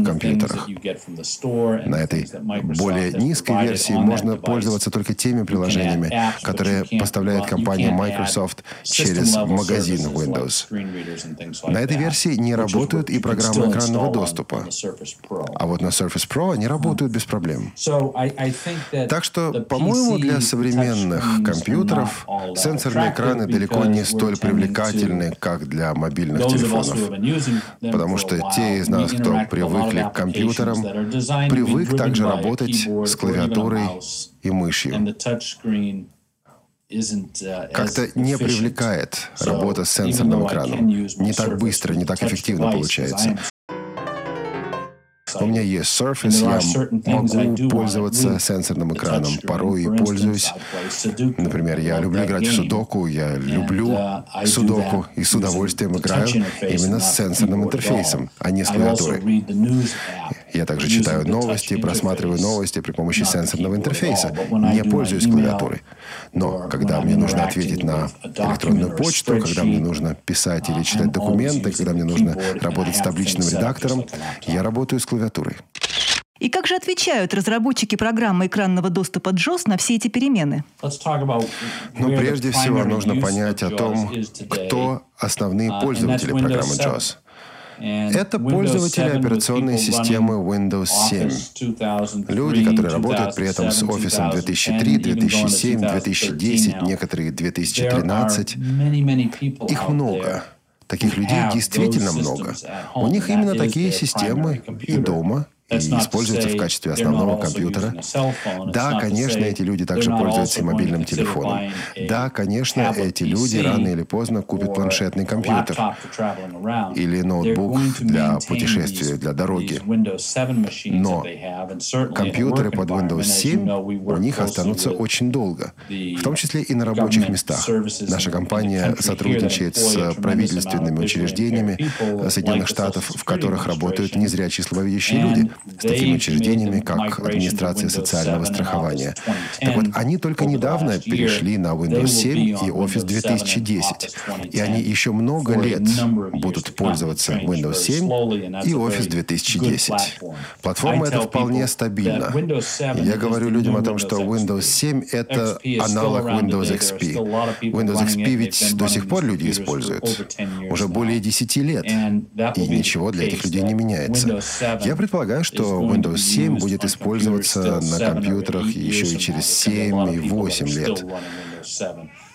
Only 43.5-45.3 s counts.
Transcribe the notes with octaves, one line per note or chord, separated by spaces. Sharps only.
G2 D#3 F#3 B4
D#2 C#3 E3 C5
D5
C#5
D#2 C#3 E3 B4
A#4
A4
E2 C#3 F#3 G4
F#4
C5